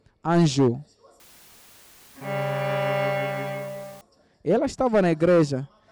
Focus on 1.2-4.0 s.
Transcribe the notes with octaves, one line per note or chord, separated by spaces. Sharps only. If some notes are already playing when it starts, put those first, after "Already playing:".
C#3 G3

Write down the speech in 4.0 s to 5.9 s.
Ela estava na igreja